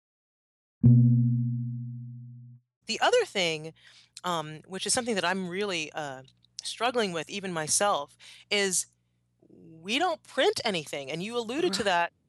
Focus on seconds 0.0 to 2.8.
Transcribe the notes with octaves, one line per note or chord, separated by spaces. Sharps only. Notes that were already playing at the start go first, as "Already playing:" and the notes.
B2 A#3